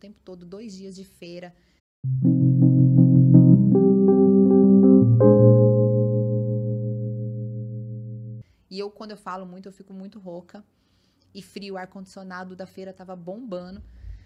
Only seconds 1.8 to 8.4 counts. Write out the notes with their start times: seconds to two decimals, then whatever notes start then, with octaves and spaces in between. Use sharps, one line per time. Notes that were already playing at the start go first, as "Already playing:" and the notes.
2.04 C3
2.22 F3 C4 D#4
2.41 C3
2.60 F3 C4 D#4
2.79 C3
2.97 F3 C4 D#4
3.16 C3
3.34 F3 C4 D#4
3.53 G3
3.72 C4 G4
3.90 G3
4.08 C4 G4
4.27 G3
4.46 C4 G4
4.64 G3
4.83 C4 G4
5.01 A#2
5.20 G#3 D4 G#4 C5
5.39 A#2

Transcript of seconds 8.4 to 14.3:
E eu, quando eu falo muito, eu fico muito rouca. E frio, o ar-condicionado da feira tava bombando.